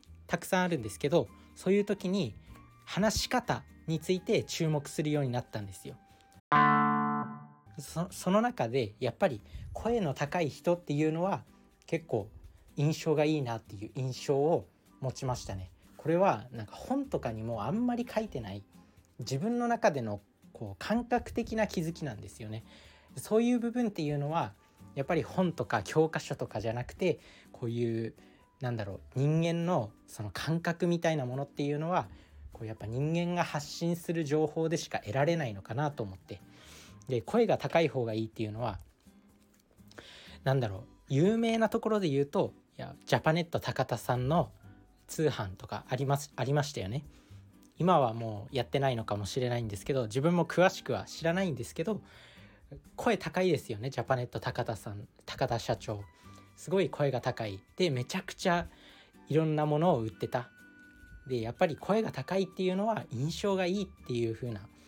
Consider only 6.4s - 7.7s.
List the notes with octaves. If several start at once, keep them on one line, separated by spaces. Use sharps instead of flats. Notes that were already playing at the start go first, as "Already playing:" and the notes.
D3 A3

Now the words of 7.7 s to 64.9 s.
その中でやっぱり声の高い人っていうのは結構印象がいいなっていう印象を持ちましたね。これはなんか本とかにもあんまり書いてない自分の中でのこう感覚的な気づきなんですよね。そういう部分っていうのはやっぱり本とか教科書とかじゃなくてこういうなんだろう人間のその感覚みたいなものっていうのはこうやっぱ人間が発信する情報でしか得られないのかなと思って。で声が高い方がいいっていうのは何だろう有名なところで言うといやジャパネット高田さんの通販とかありますありましたよね。今はもうやってないのかもしれないんですけど自分も詳しくは知らないんですけど声高いですよねジャパネット高田さん高田社長。すごい声が高い。でめちゃくちゃいろんなものを売ってた。でやっぱり声が高いっていうのは印象がいいっていう風な